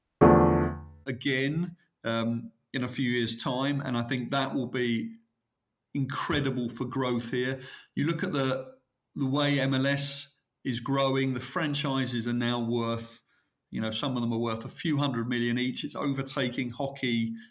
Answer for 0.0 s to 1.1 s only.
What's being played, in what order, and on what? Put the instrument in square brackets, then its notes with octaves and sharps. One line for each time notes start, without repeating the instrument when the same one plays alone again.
[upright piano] E2 D3 F3 A3 D4